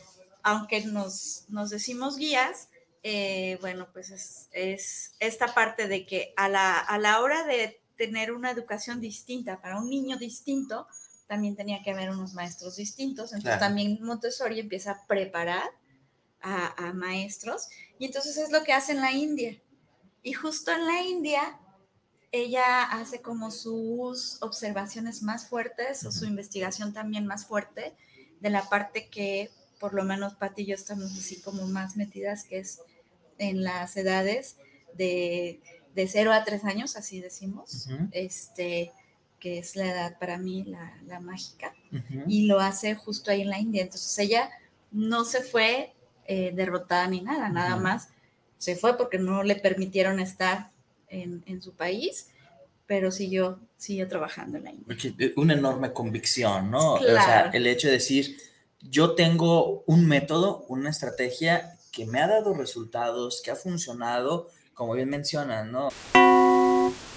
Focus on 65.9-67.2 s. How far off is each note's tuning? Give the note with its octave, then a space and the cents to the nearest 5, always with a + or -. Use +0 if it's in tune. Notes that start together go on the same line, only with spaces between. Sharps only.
C4 +0 F#4 -15 B5 +0